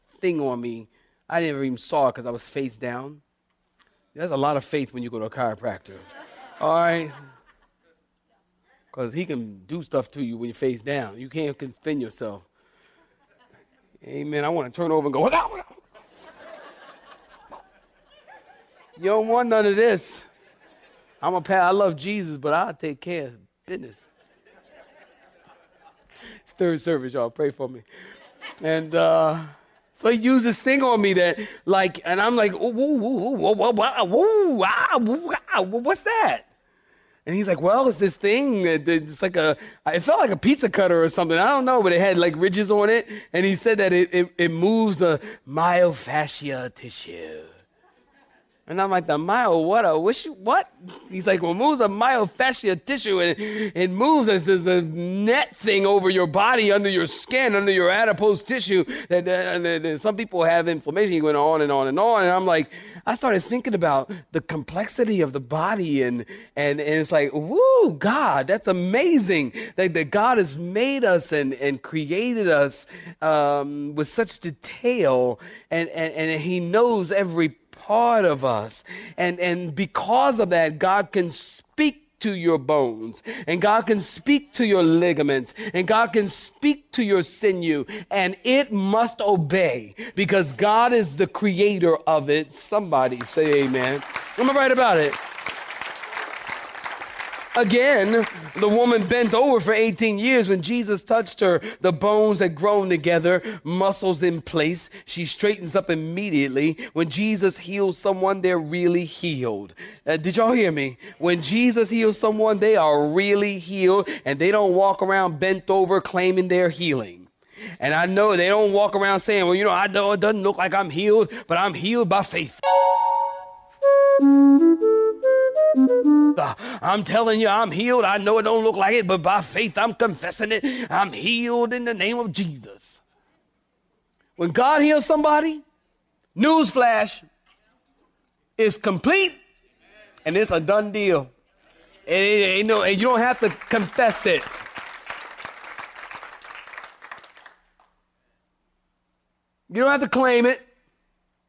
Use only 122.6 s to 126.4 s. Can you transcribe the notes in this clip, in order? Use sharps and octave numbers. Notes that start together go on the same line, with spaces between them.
C#5 F#5 A5 A#5
C#5
C#4
E4
A4
C5
D#5
C4
B4
D4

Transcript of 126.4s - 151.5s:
Uh, I'm telling you, I'm healed. I know it don't look like it, but by faith, I'm confessing it. I'm healed in the name of Jesus. When God heals somebody, newsflash, it's complete and it's a done deal. And, it and you don't have to confess it. You don't have to claim it.